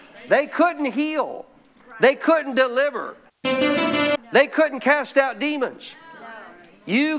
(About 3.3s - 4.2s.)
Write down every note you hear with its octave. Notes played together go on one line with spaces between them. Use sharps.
C4
D4
E4
D4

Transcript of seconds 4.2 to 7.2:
They couldn't cast out demons. You